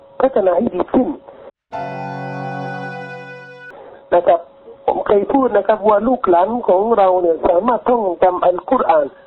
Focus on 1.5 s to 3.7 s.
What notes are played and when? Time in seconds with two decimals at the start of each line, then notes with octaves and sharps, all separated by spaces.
1.72 C#3 F#3 B4 E5 F5 G5 A5